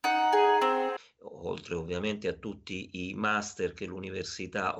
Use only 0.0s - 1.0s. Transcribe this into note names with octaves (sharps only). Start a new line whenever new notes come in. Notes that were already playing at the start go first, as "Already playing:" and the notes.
D#4 F#5
G#4
C4